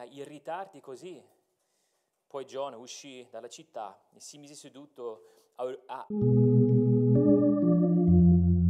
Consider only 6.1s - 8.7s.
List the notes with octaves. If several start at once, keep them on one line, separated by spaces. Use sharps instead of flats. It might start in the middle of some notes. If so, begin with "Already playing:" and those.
Already playing: G#3
B2
G#3
D4
F3
F2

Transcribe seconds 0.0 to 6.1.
a irritarti così. Poi Giona uscì dalla città e si mise seduto a